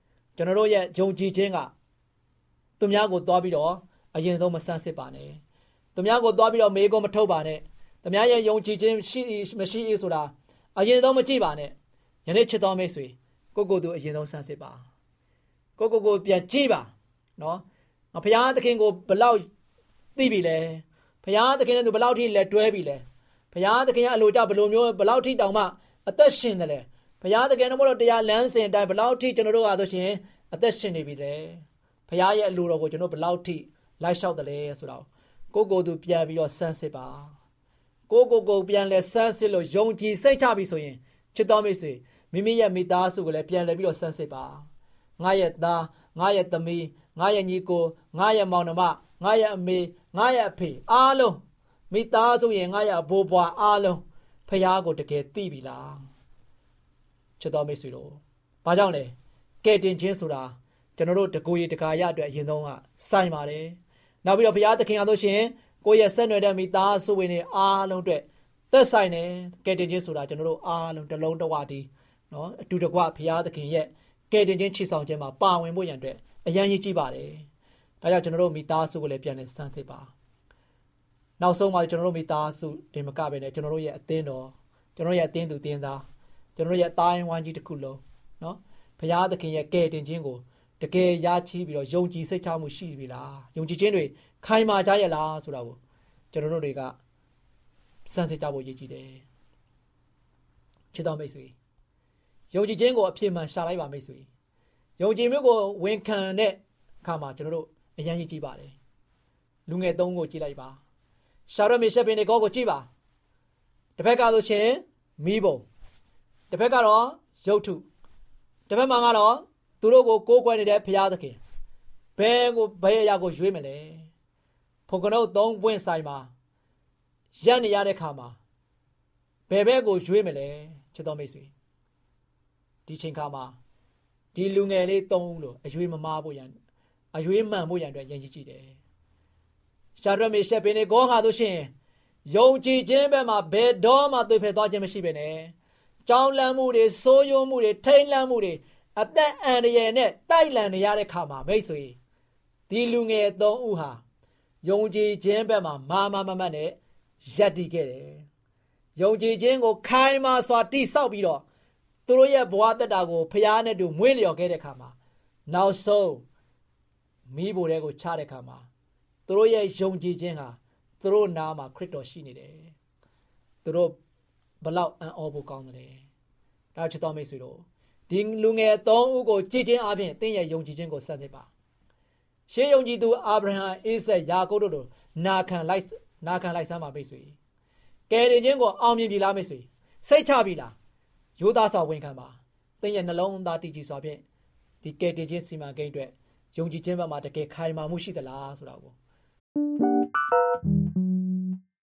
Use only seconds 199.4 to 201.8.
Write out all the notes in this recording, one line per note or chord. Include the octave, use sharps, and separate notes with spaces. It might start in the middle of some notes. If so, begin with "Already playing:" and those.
D4
A#3 D4 G4 F#5
D6 E6 F#6
B4 F5 A#5 E6 F#6
E2 D#3 G3
F#3